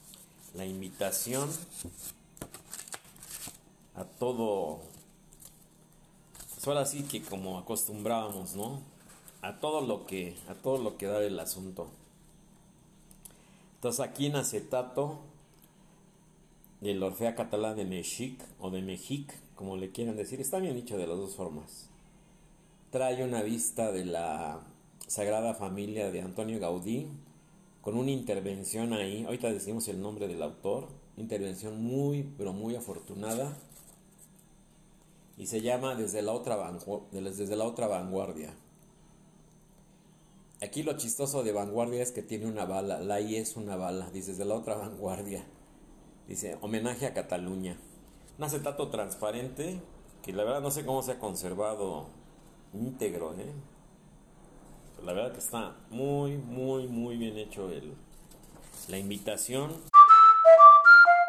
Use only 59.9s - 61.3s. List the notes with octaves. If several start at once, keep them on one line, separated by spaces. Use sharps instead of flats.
D6
E6
E5
D6
F6
F5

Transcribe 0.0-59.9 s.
la invitación a todo. Pues ahora sí que como acostumbrábamos, ¿no? A todo lo que, a todo lo que da el asunto. Entonces aquí en acetato del Orfea Catalán de Mexic o de Mexic, como le quieran decir, está bien dicho de las dos formas. Trae una vista de la Sagrada Familia de Antonio Gaudí, con una intervención ahí, ahorita decimos el nombre del autor, intervención muy, pero muy afortunada, y se llama Desde la otra, desde la otra vanguardia. Aquí lo chistoso de vanguardia es que tiene una bala, la I es una bala, dice desde la otra vanguardia. Dice, homenaje a Cataluña. Un acetato transparente que la verdad no sé cómo se ha conservado íntegro, ¿eh? La verdad que está muy, muy, muy bien hecho el, la invitación